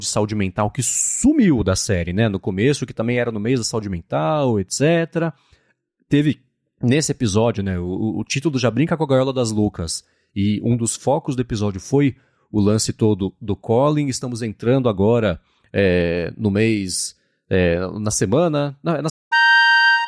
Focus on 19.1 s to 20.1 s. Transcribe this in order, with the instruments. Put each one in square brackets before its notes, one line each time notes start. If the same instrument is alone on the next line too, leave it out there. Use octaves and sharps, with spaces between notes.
[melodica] A#5 [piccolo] G6